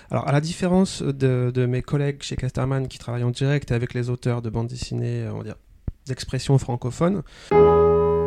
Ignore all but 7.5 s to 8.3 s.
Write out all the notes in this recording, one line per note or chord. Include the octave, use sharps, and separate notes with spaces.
E2 E3 B3 E4 G#4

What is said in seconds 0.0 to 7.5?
Alors à la différence de, de mes collègues chez Casterman qui travaillent en direct avec les auteurs de bandes dessinées, on va dire d'expression francophone,